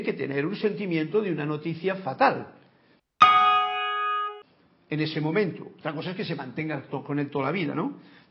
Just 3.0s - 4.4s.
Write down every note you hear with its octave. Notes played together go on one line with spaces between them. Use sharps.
G#4 F#5 D#6